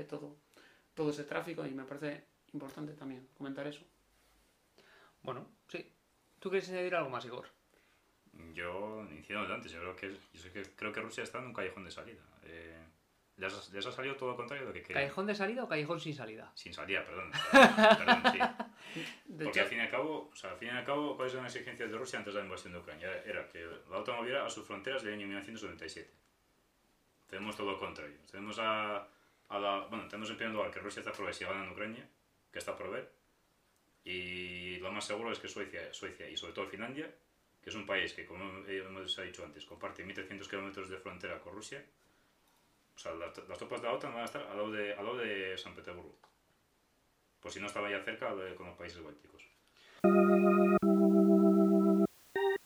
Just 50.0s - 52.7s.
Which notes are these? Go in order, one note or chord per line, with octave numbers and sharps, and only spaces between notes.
G3 F4 D#5
G3 E4
G4 A#5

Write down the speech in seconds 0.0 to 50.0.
todo, todo ese tráfico y me parece importante también comentar eso. Bueno, sí. ¿Tú quieres añadir algo más, Igor? Yo, iniciando antes, yo creo que, yo sé que creo que Rusia está en un callejón de salida. Eh, les, ha, les ha salido todo lo contrario de lo que querían. ¿Callejón de salida o callejón sin salida? Sin salida, perdón. perdón, sí. De Porque hecho, al fin y al cabo, o sea, al fin y al cabo, ¿cuáles eran las exigencias de Rusia antes de la invasión de Ucrania? Era que la OTAN volviera a sus fronteras del año 1997. Tenemos todo lo contrario. Tenemos a, a la, bueno, tenemos en primer lugar que Rusia está por ver si gana en Ucrania, que está por ver. Y lo más seguro es que Suecia, Suecia y sobre todo Finlandia, que es un país que, como hemos dicho antes, comparte 1.300 kilómetros de frontera con Rusia. O sea, las, las tropas de la OTAN van a estar al lado de, al lado de San Petersburgo. Por si no estaba ya cerca de- con los países bálticos.